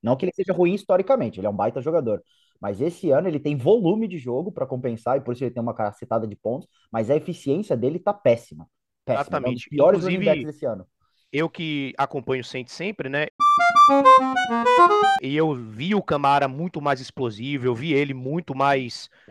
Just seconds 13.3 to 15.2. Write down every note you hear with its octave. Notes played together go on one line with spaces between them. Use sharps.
D6
F5
D6
C#4
C5
C4
F#5
A#3
B4
F4
G#4
G5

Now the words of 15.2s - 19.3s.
E eu vi o Camara muito mais explosivo, eu vi ele muito mais